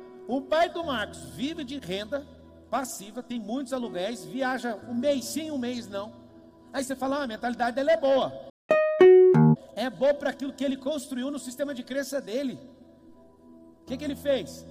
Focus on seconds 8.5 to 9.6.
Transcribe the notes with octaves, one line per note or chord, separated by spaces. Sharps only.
D#5
F#4
D#2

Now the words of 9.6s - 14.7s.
É boa para aquilo que ele construiu no sistema de crença dele. O que, que ele fez?